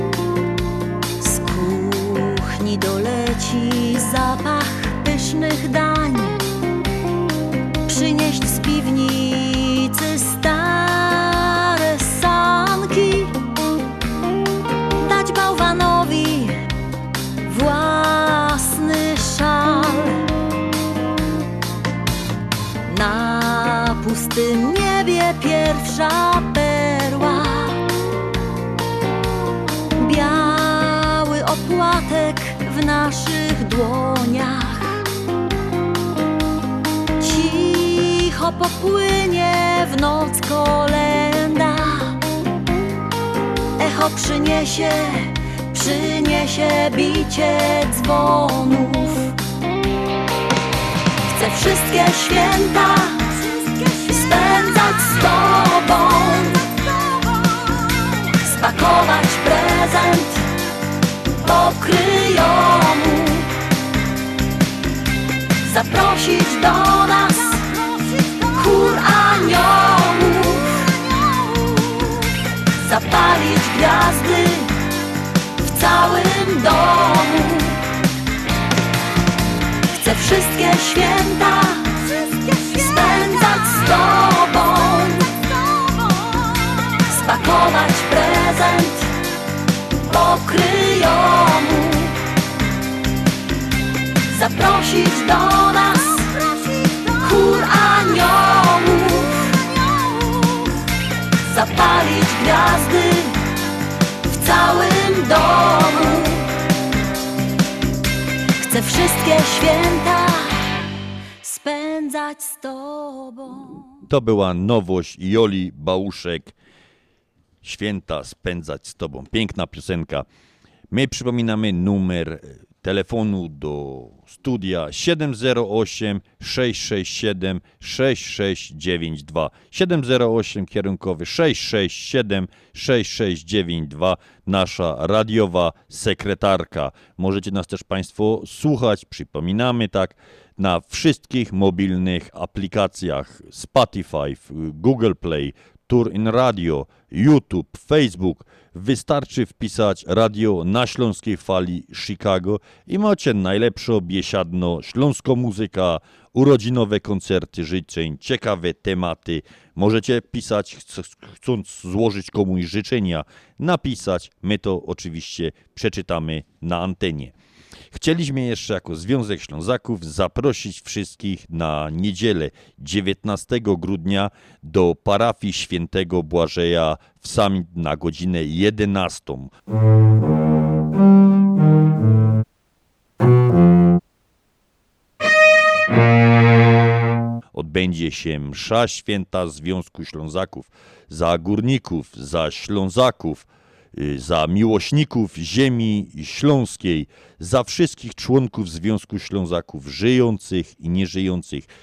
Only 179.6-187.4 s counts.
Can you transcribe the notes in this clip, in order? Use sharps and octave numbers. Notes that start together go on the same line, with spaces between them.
A2
D#2
G3
D#3
A2
B2
F2
D#5
A#2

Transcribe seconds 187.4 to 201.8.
Odbędzie się msza święta Związku Ślązaków za górników, za Ślązaków, y, za miłośników ziemi śląskiej, za wszystkich członków Związku Ślązaków, żyjących i nieżyjących,